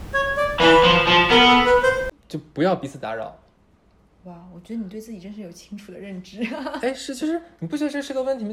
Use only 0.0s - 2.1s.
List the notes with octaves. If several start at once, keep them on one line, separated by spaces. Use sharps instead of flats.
C#5
D5
E3 B4
F3
F3
B3 A#4
A4
B4
C5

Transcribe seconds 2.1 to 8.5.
就不要彼此打扰。哇，我觉得你对自己真是有清楚的认知。哎，是，就是你不觉得这是个问题吗？